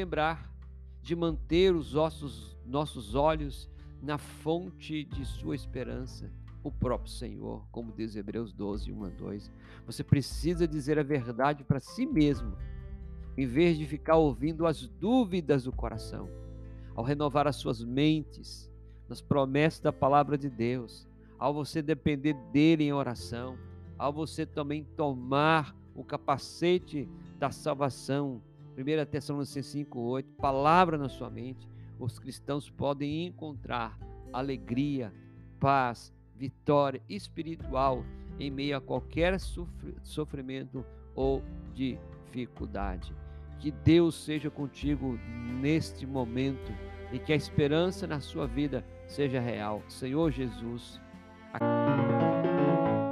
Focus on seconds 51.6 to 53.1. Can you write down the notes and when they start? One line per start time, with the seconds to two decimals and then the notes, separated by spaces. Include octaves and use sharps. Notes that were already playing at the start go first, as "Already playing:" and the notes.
Already playing: A#2 D4
51.87 C#3
51.98 A#2 C#4
52.09 A#2
52.20 E3
52.32 E3
52.43 F3 C#4
52.58 D3
52.67 E3
52.85 A2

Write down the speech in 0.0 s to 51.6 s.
lembrar de manter os nossos, nossos olhos na fonte de sua esperança o próprio Senhor, como diz Hebreus 12, 1 a 2. Você precisa dizer a verdade para si mesmo, em vez de ficar ouvindo as dúvidas do coração. Ao renovar as suas mentes nas promessas da palavra de Deus, ao você depender dele em oração, ao você também tomar o capacete da salvação, 1 Tessalonicenses 8, palavra na sua mente, os cristãos podem encontrar alegria, paz, vitória espiritual em meio a qualquer sofrimento ou dificuldade. Que Deus seja contigo neste momento e que a esperança na sua vida seja real. Senhor Jesus, a